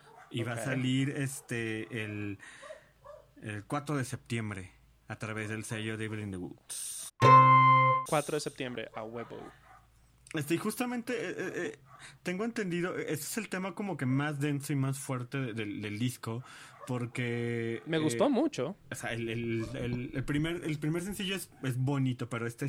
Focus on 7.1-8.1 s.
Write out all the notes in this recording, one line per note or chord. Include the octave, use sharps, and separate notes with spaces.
C3 C5 C6